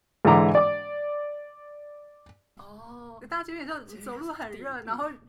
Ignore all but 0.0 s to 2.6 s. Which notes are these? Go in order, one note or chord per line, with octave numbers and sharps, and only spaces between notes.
G#2 D3 E3 A#5 D6
D5 D6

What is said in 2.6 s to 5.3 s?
哦，搭捷运的时候你走路很热，然后。